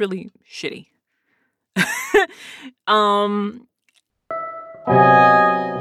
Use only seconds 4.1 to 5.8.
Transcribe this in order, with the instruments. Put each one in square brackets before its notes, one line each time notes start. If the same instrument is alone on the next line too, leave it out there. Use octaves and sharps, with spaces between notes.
[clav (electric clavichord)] E5
[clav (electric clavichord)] C3 F#3 B3 [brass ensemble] D#5 G#5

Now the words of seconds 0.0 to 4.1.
really shitty. um